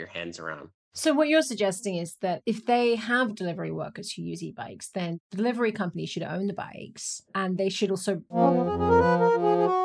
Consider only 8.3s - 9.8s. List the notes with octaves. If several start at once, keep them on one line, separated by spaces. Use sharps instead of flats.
F3 A#3
C#4
B3
F2 G#4
G#4
A#4
F3 B4
A#4
F3
G#4
G#4
F#4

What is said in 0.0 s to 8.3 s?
your hands around so, what you're suggesting is that if they have delivery workers who use e bikes, then the delivery company should own the bikes and they should also